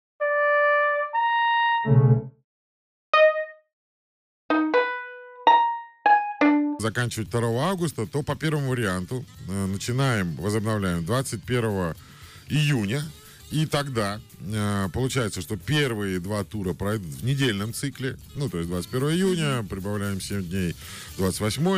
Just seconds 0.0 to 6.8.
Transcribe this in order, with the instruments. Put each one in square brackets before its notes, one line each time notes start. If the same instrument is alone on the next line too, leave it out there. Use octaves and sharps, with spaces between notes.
[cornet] D5
A#5
[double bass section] B1 C#3 A3
[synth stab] D#5
[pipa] D#4
B4
A#5
G#5
D4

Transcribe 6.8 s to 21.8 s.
заканчивать 2 августа, то по первому варианту э, начинаем, возобновляем 21 июня. И тогда э, получается, что первые два тура пройдут в недельном цикле. Ну, то есть 21 июня, прибавляем 7 дней, 28